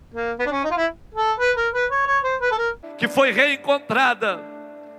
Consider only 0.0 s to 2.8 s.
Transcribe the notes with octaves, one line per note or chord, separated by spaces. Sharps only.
A#3
B3
D4
C#4
D#4
F4
E4
A4
B4
A#4
B4
C#5
C#5
C5
B4
A4
A#4